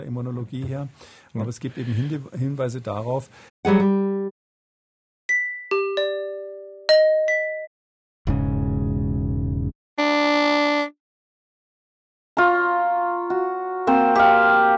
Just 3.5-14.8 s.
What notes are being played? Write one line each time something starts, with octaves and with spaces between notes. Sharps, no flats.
F#3 G3 G#4 F#5
G3
B6
G4
D5
D#5
B6
E1 G#2 C#3
D4
F4 C#5 A#5
F#4
A#3 C4 C5
G4 F5